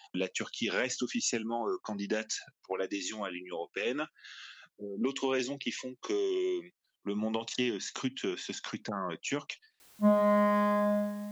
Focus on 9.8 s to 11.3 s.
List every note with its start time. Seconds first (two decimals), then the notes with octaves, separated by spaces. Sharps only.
10.02 G#3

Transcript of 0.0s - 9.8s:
la Turquie reste officiellement euh, candidate pour l'adhésion à l'Union européenne. Euh, l'autre raison qui font que le monde entier scrute ce scrutin turc,